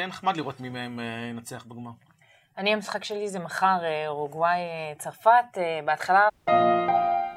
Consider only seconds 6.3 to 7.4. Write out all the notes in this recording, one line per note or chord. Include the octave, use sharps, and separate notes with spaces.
A#2 F3 D#5 F5
F5 G5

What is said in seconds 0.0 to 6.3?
יהיה נחמד לראות מי מהם אה, ינצח בגמר. אני, המשחק שלי זה מחר, אה, אורוגוואי, אה, צרפת. בהתחלה